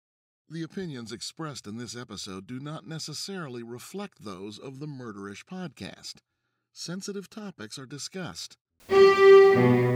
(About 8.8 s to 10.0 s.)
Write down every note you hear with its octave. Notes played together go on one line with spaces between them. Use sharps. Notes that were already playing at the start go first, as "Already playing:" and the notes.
G4
B2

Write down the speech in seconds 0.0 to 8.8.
The opinions expressed in this episode do not necessarily reflect those of the Murderish podcast. Sensitive topics are discussed.